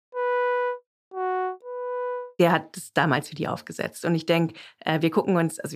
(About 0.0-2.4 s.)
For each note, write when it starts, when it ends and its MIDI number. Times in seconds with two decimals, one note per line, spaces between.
0.15 0.75 71
1.14 1.52 66
1.65 2.29 71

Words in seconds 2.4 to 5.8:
der hat das damals für die aufgesetzt. Und ich denke, äh, wir gucken uns, also